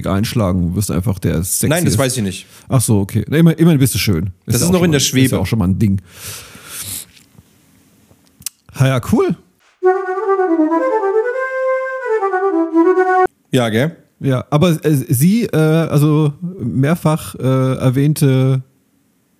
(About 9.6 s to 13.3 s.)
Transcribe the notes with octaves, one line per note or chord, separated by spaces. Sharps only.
F#4
G4
F#4
G4
A4
G4
F#4
E4
D#4
E4
C5
A4
G4
A4
B4
C5
B4
A4
G4
F#4
G4
E4
E4
F#4
F#4
F#4